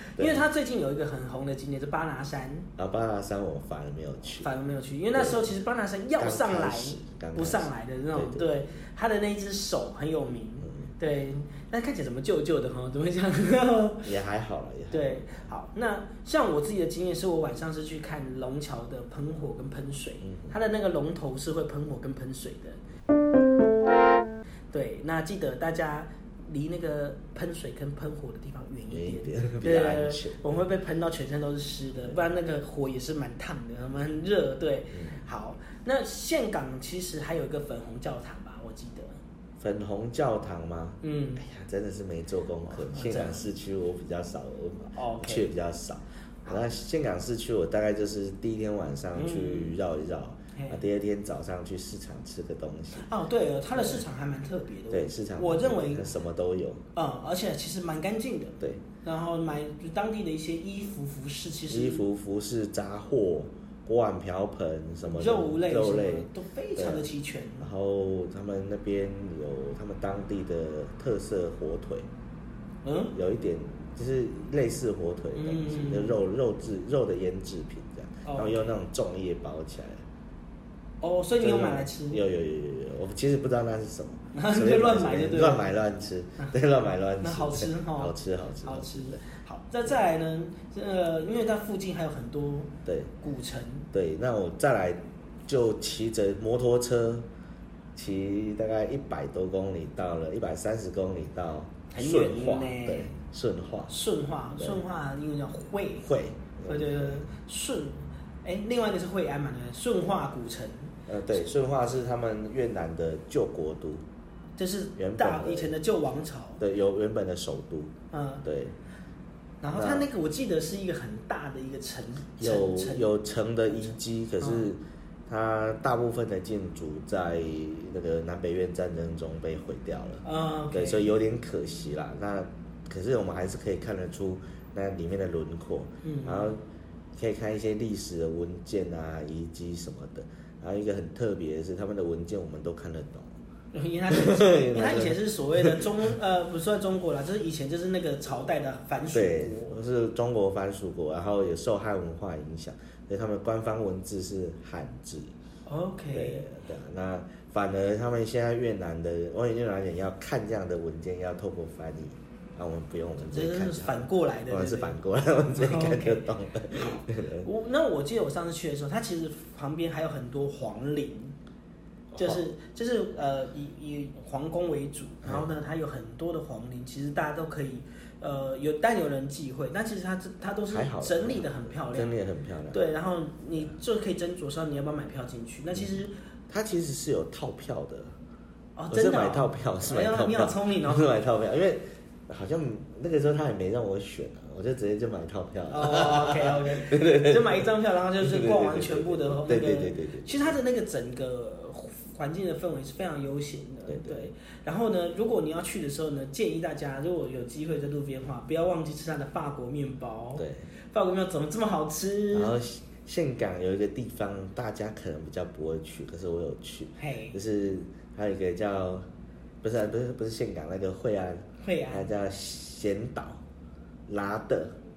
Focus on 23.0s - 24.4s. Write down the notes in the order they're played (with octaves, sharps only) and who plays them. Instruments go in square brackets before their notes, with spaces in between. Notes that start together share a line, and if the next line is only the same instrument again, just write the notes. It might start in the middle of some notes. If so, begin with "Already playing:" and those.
[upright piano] D4
C4
A3
[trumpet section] C4 F4 A#4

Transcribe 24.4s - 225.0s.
对，那记得大家离那个喷水跟喷火的地方远远一一点 比对我们会被喷到全身都是湿的，不然那个火也是蛮烫的，蛮热。对，嗯。好，那岘港其实还有一个粉红教堂吧，我记得，粉红教堂吗？嗯哎，呀，真的是没做功课。哦岘港市区我比较少，我哦去的比较少。然后岘港市区我大概就是第一天晚上去绕一绕，嘿啊，第二天早上去市场吃个东西。哦，对了，它的市场还蛮特别的。对，市场我认为什么都有。嗯，而且其实蛮干净的。对，然后买当地的一些衣服、服饰，其实衣服、服饰、杂货、锅碗瓢盆什么肉类、肉类。都非常的齐全。然后他们那边有他们当地的特色火腿，嗯，有一点就是类似火腿的东西，嗯。就肉肉制肉的腌制品这样，哦然后用那种粽叶包起来。哦，所以你有买来吃？有有有有有，我其实不知道那是什么，你就乱买就对乱买乱吃，对，乱买乱吃。那好吃，好吃好吃好吃。好，那再来呢？呃，因为它附近还有很多对古城，对，那我再来就骑着摩托车，骑大概一百多公里，到了一百三十公里到顺化，远呢对，顺化顺化，顺化因为叫惠，会，对对对，顺，哎，另外一个是惠安嘛，对不对？顺化古城，呃，对，顺化是他们越南的旧国都，这是原本大以前的旧王朝，对，有原本的首都，嗯，对，然后它那个我记得是一个很大的一个城，有有城的遗迹，可是嗯它大部分的建筑在 那个南北越战争中被毁掉了，啊，OK，对，所以有点可惜啦。那可是我们还是可以看得出那里面的轮廓，嗯然后可以看一些历史的文件啊、遗迹什么的。然后一个很特别的是，他们的文件我们都看得懂。因为它是因为它以前是所谓的中呃不算中国啦，就是以前就是那个朝代的藩属对，国，是中国藩属国，然后也受汉文化影响，所以他们官方文字是汉字。OK，对，那反而他们现在越南的，我越南人要看这样的文件，要透过翻译，啊，我们不用，我们。反过来的，我们是反过来，我们直接看就懂了。我那我记得我上次去的时候，它其实旁边还有很多皇陵，就是就是呃以以皇宫为主，然后呢它有很多的皇陵，其实大家都可以呃有但有人忌讳，但其实它这它都是整理的很漂亮真，的也很漂亮。，对，然后你就可以斟酌说你要不要买票进去。那其实它其实是有套票的，哦，真的哦买套票，是买套票。你好聪明哦我 是买套票，因为好像那个时候他也没让我选啊，我就直接就买套票。哦，OK OK， 就买一张票，然后就是逛完全部的那个。对对对对对对其实它的那个整个环境的氛围是非常悠闲的。对对对。然后呢，如果你要去的时候呢，建议大家如果有机会在路边的话，不要忘记吃它的法国面包。，对，法国面包怎么这么好吃？然后岘港有一个地方大家可能比较不会去，可是我有去，嘿就，是还有一个叫不是啊不是不是岘港那个惠安，惠安它叫咸岛拉的。